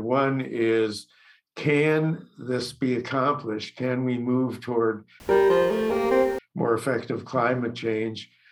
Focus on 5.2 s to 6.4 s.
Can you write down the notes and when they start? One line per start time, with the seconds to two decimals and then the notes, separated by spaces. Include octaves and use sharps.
5.29 G3 G4 A#4
5.49 F3
5.70 A3
5.90 A#3 G4 A#4
6.11 C4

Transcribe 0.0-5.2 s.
One is, can this be accomplished? Can we move toward